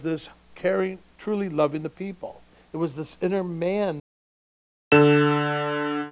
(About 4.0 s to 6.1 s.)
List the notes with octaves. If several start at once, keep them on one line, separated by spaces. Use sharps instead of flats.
D3 A4 E7